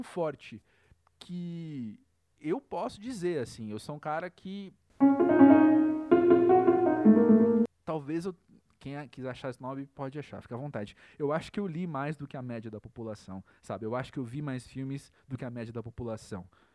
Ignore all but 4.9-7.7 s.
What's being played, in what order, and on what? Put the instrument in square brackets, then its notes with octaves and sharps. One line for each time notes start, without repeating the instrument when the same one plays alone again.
[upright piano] C#4
F4
D#4
C#4
D#4
F4
F4
F#4
F4
D#4
A3
A#3
A3
A#3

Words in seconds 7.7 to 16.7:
talvez eu quem quiser achar snob pode achar, fica à vontade. Eu acho que eu li mais do que a média da população, sabe? Eu acho que eu vi mais filmes do que a média da população.